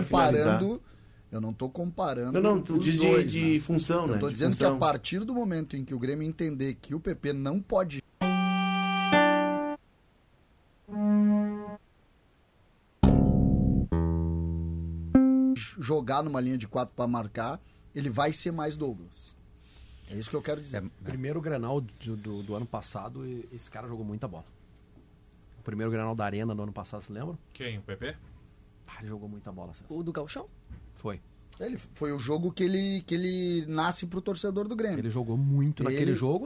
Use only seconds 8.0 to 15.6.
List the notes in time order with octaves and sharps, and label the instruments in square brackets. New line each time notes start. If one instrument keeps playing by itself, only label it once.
[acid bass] F#3 [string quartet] G4
[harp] D4
[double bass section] G#3
[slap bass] D1 C2
E2
C4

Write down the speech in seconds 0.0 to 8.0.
finalizar. Eu não estou comparando. Não, não, tu diz de, de né? função, eu né? Estou dizendo função. que a partir do momento em que o Grêmio entender que o PP não pode